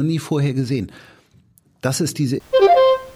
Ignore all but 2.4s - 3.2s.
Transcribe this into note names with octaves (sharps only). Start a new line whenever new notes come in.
C5
G4
F5
C5